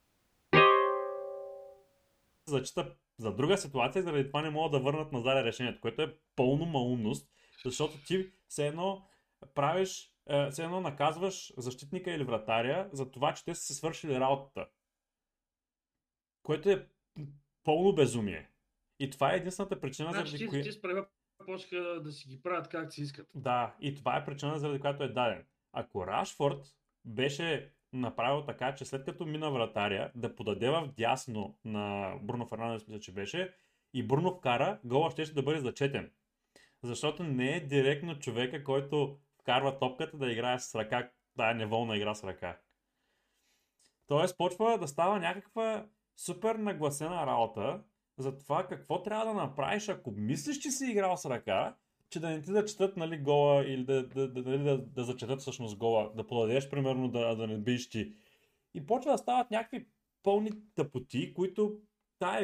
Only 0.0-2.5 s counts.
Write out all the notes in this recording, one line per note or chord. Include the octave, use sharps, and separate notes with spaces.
G4 C5 C#5 D#5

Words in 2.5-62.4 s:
зачита за друга ситуация и заради това не могат да върнат назад решението, което е пълно малумност, защото ти все едно правиш, е, все едно наказваш защитника или вратаря за това, че те са се свършили работата. Което е пълно безумие. И това е единствената причина, значи, заради която... Ти справя почнаха да си ги правят как си искат. Да, и това е причина, заради която е даден. Ако Рашфорд беше направил така, че след като мина вратаря, да подаде в дясно на Бруно Фернандес, мисля, че беше, и Бруно вкара, гола ще, ще да бъде зачетен. Защото не е директно човека, който вкарва топката да играе с ръка, да е неволна игра с ръка. Тоест почва да става някаква супер нагласена работа за това какво трябва да направиш, ако мислиш, че си играл с ръка че да не ти да четат нали, гола или да, да, да, да, да, да зачетат всъщност гола, да подадеш примерно да, да не биш ти. И почва да стават някакви пълни тъпоти, които тая